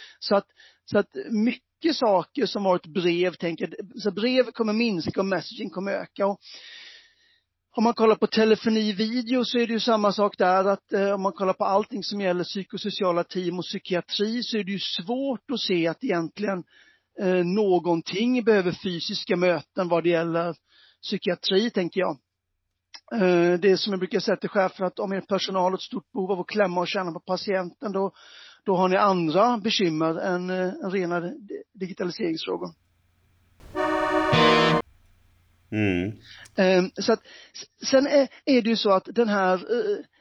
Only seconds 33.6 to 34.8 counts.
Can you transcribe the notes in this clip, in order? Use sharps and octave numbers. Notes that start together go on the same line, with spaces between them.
D#4 F#4 D5
E3 A#3 C6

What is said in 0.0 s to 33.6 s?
Så att, så att mycket saker som var ett brev, tänker så brev kommer minska och messaging kommer öka. Och om man kollar på telefoni video så är det ju samma sak där att eh, om man kollar på allting som gäller psykosociala team och psykiatri så är det ju svårt att se att egentligen eh, någonting behöver fysiska möten vad det gäller psykiatri, tänker jag. Eh, det är som jag brukar säga till chefer att om er personal har ett stort behov av att klämma och känna på patienten då, då har ni andra bekymmer än, eh, än rena digitaliseringsfrågor.